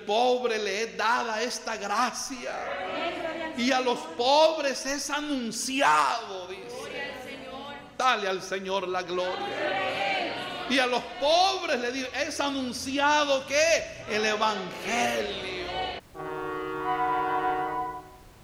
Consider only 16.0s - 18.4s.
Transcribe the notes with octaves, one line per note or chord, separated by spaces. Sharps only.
D3 D#3 F#4
F#5 B5